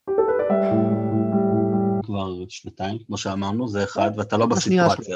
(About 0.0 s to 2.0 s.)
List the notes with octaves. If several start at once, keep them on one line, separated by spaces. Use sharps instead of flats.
G4
A4
B4
D5
G3 E5
A2
G3
A2
G3
A2
G3